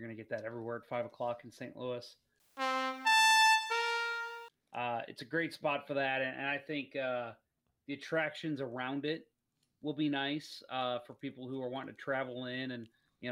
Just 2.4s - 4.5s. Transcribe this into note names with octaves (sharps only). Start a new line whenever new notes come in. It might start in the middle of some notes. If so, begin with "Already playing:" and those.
C4
A5
A#4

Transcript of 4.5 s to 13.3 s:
Uh, it's a great spot for that, and, and I think uh, the attractions around it will be nice uh, for people who are wanting to travel in. And you